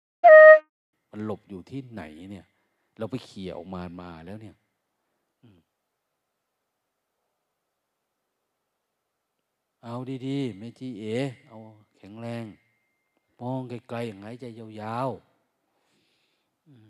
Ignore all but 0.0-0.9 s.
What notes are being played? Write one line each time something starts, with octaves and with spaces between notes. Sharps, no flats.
F5
D#5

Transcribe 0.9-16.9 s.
มันหลบอยู่ที่ไหนเนี่ยเราไปเขี่ยออกมามาแล้วเนี่ยเอาดีๆไม่จีเอเอาแข็งแรงมองไกลๆอย่างไรใจยาวๆ